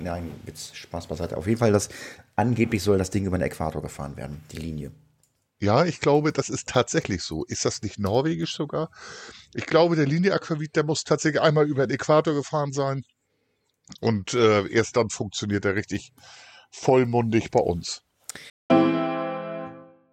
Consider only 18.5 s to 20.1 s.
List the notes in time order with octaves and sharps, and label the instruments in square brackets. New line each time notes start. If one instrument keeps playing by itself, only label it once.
[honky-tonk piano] E3 G#3 C4 E4